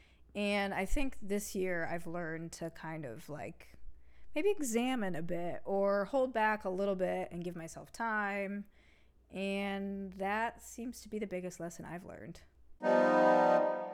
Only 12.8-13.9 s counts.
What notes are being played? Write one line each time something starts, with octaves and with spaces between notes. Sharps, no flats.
F3 G3 B3 D#4